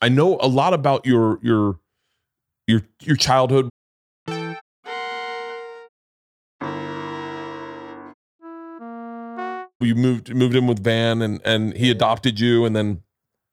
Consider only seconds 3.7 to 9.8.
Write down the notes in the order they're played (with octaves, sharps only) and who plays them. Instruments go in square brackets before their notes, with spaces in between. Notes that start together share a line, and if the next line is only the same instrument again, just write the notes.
[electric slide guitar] E3 [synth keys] A4 G5
[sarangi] A#4 [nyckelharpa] F#5 C6
[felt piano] G1 [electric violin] E4 A#4
[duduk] E4
A#3
[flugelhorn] F#4